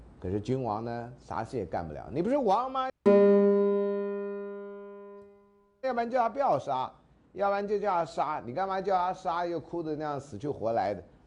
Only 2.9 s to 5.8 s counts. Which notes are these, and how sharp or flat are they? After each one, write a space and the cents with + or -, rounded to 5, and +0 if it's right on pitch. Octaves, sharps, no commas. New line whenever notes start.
G3 +45